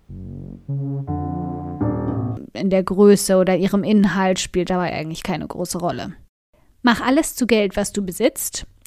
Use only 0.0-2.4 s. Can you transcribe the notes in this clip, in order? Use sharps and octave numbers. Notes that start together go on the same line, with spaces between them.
F#1
C#3
F2 D3
D#1 D4
A1 B2